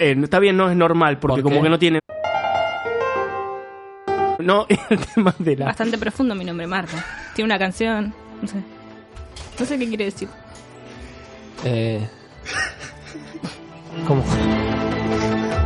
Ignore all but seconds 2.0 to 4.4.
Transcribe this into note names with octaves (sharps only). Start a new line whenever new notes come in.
D#5
F5
G5
F5
F5
A#4
C5
G4
G4
G4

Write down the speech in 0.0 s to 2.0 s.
Eh, está bien, no es normal, porque ¿Por como que no tiene.